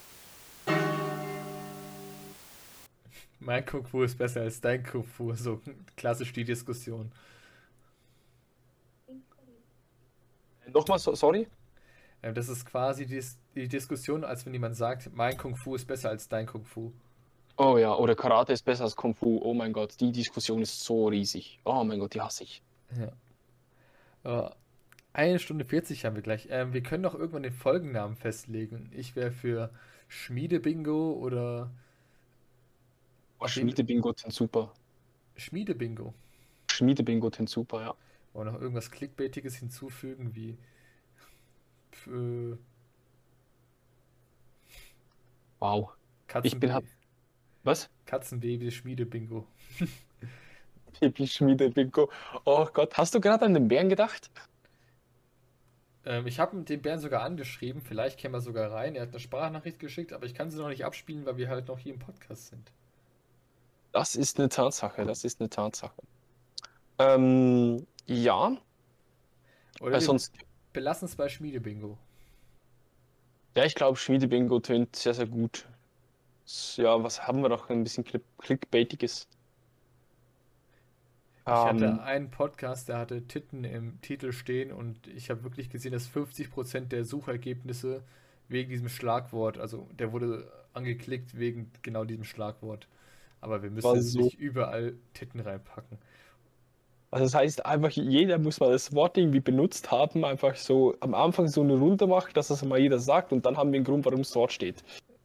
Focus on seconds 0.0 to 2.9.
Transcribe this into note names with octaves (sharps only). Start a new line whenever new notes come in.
D3 G3 F#4